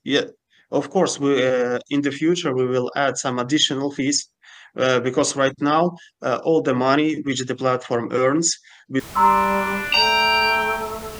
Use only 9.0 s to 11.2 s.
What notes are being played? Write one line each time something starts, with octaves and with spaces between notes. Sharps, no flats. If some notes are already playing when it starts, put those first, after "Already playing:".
G3 D4 A#5 C6 E6
A3 D5 G5 A#5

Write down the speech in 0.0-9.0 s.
yeah, of course. We uh, in the future we will add some additional fees. Uh, because right now uh, all the money which the platform earns we